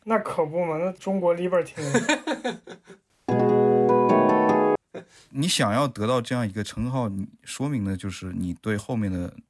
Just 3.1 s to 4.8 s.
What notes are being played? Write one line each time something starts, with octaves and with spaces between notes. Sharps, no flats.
B2 G#3 G#4
F#4
G#4
B4
D#3 A3 C#5
A4
G#4